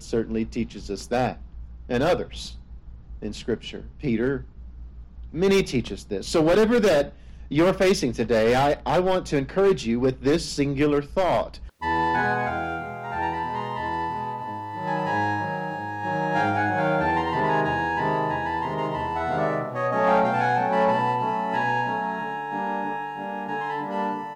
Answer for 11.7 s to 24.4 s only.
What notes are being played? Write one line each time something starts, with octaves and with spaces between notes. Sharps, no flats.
E2 A5 B5
B2 G#3 F#5 G#5
G#5
E2 F5 G5
B2 G#3
A#5
E2 G5 A5
A#5
A5 B5
B2 G#3
A#5 C6
E2 A5 B5
B2 G#3
G#2
D#3 F#3
G#5
A5
G#2 G#5 A#5
D#3 F#3
G#2
D#3 F#3
G#2 F5 G5
F#5 G#5
D#3 F#3
F5 G5
E2 G5 A5
A#5 C6
A#5
C3 D#3 G#3 A5 B5
B5
G#5 A#5
E2 G#5 A#5
C3 D#3 G#3 A5 B5
E2 G#5 A#5
A5 B5
C3 D#3 G#3 A#5 C6
A#5 C6
E2 A5 B5
E5 F#5
C3 D#3 G#3 F5
D5 E5
B2
C#5 D#5
F#3 A3 C#4 C#5 D#5
F5 G5
B2 F5 G5
A5
F#5 G#5
F#3 A3 C#4 G5 A5
A5 B5
B2 A5 B5
F#3 A3 C#4
B2 G#5 A#5
F#3 A3 C#4
D3
G3 A#3 D4
D3
G3 A#3 D4
D3 G#5 A#5
C6
A5 B5
G3 A#3 D4
A5 B5
D3